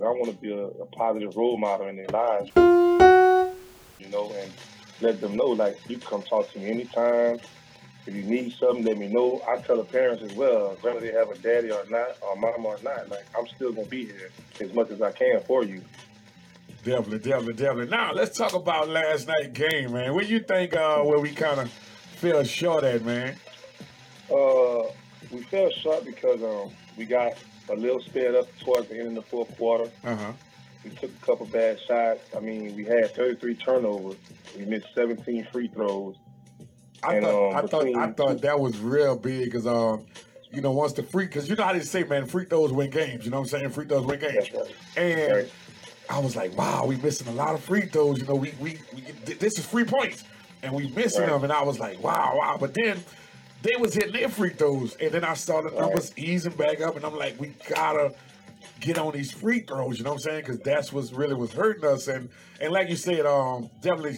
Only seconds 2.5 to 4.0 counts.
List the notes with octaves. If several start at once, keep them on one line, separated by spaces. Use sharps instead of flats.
F4
F#4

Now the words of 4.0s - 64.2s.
You know, and let them know like you can come talk to me anytime. If you need something, let me know. I tell the parents as well, whether they have a daddy or not, or mom or not, like I'm still gonna be here as much as I can for you. Definitely, definitely, definitely. Now, let's talk about last night game, man. What you think uh, where we kind of fell short at, man? Uh, we fell short because um, we got a little sped up towards the end of the fourth quarter. Uh-huh. We took a couple bad shots. I mean, we had 33 turnovers. We missed 17 free throws. I And, thought um, I thought I thought that was real big because um you know once the free because you know how they say man free throws win games you know what I'm saying free throws win games That's right. and Right. I was like wow we missing a lot of free throws. You know we we, we this is free points. And we missing Right. them. And I was like wow wow. But then they was hitting their free throws. And then I saw the numbers easing back up. And I'm like we gotta get on these free throws, you know what I'm saying? Because that's what really was hurting us. And and like you said, um, definitely